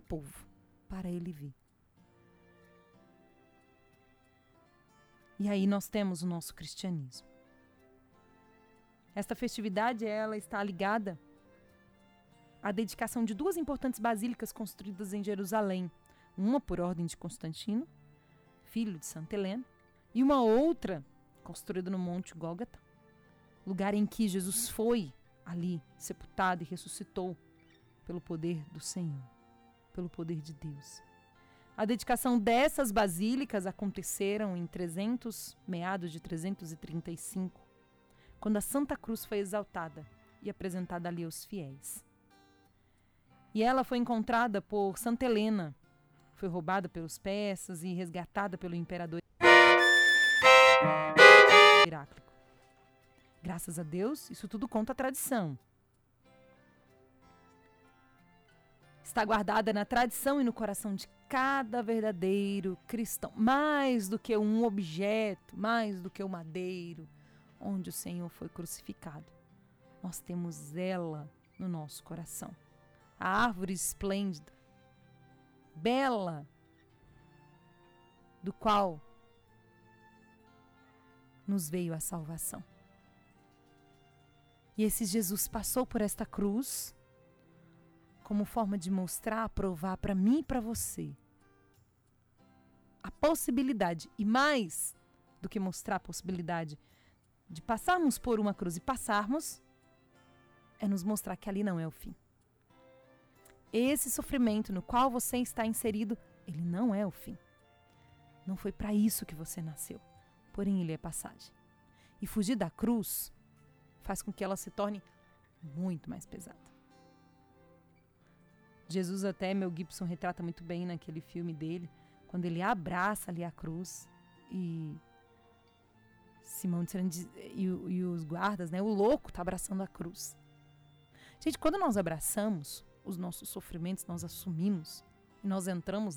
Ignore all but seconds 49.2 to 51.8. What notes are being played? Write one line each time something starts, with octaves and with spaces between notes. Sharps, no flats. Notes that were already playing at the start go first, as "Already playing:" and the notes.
F4 A#4 B4 D5 D#5
A6
C5 E5 G5 A#5
D#3
G4 G#4 B4 C5 D#5
G#4 D5 A#5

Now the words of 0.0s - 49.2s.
povo para ele vir. E aí nós temos o nosso cristianismo. Esta festividade ela está ligada à dedicação de duas importantes basílicas construídas em Jerusalém, uma por ordem de Constantino, filho de Santa Helena, e uma outra construída no Monte Gólgota, lugar em que Jesus foi ali sepultado e ressuscitou pelo poder do Senhor, pelo poder de Deus. A dedicação dessas basílicas aconteceram em 300, meados de 335, quando a Santa Cruz foi exaltada e apresentada ali aos fiéis. E ela foi encontrada por Santa Helena, foi roubada pelos persas e resgatada pelo imperador